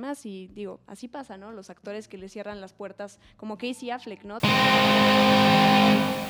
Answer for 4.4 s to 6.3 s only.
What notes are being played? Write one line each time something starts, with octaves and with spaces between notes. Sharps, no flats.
G#3 C4